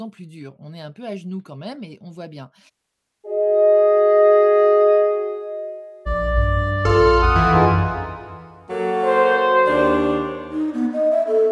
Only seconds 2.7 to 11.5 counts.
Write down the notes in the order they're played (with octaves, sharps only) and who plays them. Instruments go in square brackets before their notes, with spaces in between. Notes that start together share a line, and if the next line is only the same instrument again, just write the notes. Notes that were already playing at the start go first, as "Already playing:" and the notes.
[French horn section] F#4 G#4 D#5
[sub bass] A#1 [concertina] D5
[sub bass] G2
[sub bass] A#1 [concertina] F4 F6 [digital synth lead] A4
[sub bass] F2 [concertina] F#5 D#6
[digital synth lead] E3
[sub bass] F#2 [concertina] D#4 F4 G#4
[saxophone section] F#3 A#3 A4
[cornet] C5
[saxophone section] D#2 D4
[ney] D#4
B3
D#5
E5
A4